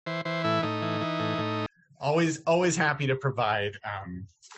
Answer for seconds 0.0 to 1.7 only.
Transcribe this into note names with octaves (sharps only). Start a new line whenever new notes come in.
E3 C5
E3 C5
A2 E4
A2 D#4
E3
E3
A2
A2